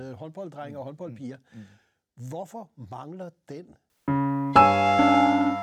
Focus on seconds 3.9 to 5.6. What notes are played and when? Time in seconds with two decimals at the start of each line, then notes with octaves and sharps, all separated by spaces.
4.08 C#3
4.56 G2 C#5 F5 G#5 E6 D#7
4.99 C#4 D4